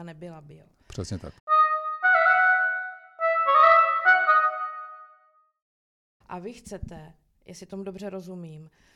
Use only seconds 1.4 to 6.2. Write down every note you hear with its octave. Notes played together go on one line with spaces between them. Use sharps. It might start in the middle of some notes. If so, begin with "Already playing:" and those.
D#5
F#5
E5
F#5
E5
C#5
D#5
E5
F#5
D#5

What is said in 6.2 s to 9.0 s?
A vy chcete, jestli tomu dobře rozumím,